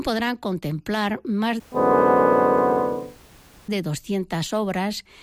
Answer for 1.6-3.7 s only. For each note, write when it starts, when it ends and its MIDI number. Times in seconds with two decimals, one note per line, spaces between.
1.74 3.11 36
1.74 3.11 42
1.74 3.11 50
1.74 3.11 56
1.74 3.11 59
1.74 3.11 72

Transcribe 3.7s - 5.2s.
de 200 obras